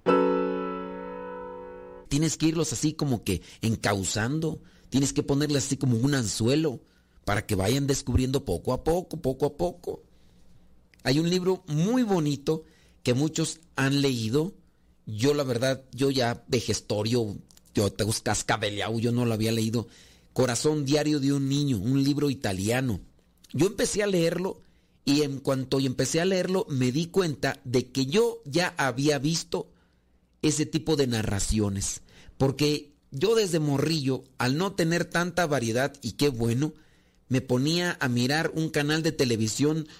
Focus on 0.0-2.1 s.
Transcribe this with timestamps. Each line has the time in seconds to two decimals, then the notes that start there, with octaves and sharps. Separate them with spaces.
0.06 F#3 C#4 A4 B4 E6